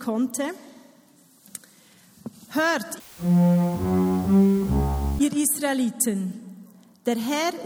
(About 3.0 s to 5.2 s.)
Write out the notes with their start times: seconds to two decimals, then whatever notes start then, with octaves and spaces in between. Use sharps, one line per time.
3.20 F3
3.77 F#2
4.27 G3
4.66 C#2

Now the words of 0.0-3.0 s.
konnte. Hört,